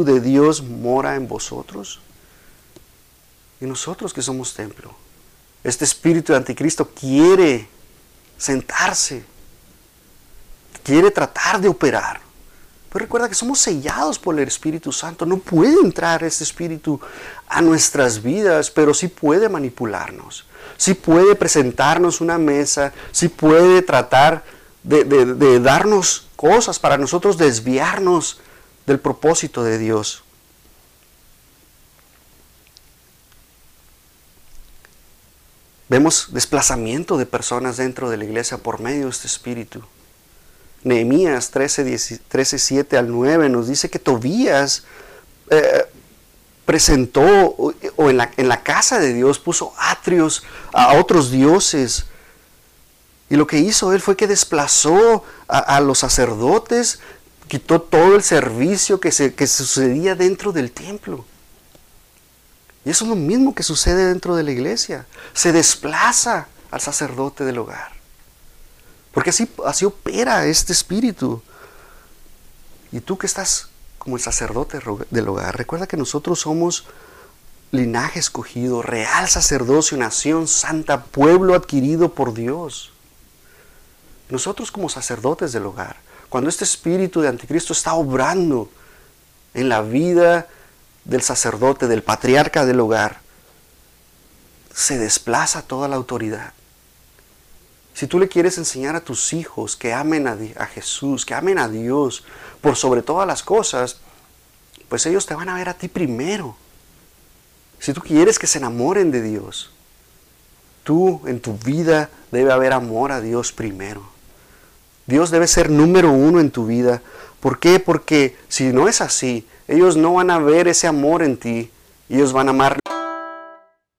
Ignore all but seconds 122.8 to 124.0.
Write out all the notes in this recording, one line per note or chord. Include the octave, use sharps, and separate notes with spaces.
G3 E4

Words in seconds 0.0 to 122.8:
de Dios mora en vosotros? Y nosotros que somos templo, este espíritu de anticristo quiere sentarse, quiere tratar de operar. Pero recuerda que somos sellados por el Espíritu Santo. No puede entrar ese espíritu a nuestras vidas, pero sí puede manipularnos. Sí puede presentarnos una mesa, sí puede tratar de, de darnos cosas para nosotros desviarnos del propósito de Dios. Vemos desplazamiento de personas dentro de la iglesia por medio de este espíritu. Nehemías 13, 13 7 al 9 nos dice que Tobías eh, presentó o, en, la, casa de Dios puso atrios a otros dioses. Y lo que hizo él fue que desplazó a, los sacerdotes, quitó todo el servicio que, se, que sucedía dentro del templo. Y eso es lo mismo que sucede dentro de la iglesia. Se desplaza al sacerdote del hogar. Porque así, así opera este espíritu. Y tú que estás como el sacerdote del hogar, recuerda que nosotros somos linaje escogido, real sacerdocio, nación santa, pueblo adquirido por Dios. Nosotros como sacerdotes del hogar, cuando este espíritu de anticristo está obrando en la vida del sacerdote, del patriarca del hogar, se desplaza toda la autoridad. Si tú le quieres enseñar a tus hijos que amen a, Jesús, que amen a Dios por sobre todas las cosas, pues ellos te van a ver a ti primero. Si tú quieres que se enamoren de Dios, tú en tu vida debe haber amor a Dios primero. Dios debe ser número uno en tu vida. ¿Por qué? Porque si no es así, ellos no van a ver ese amor en ti. Ellos van a amar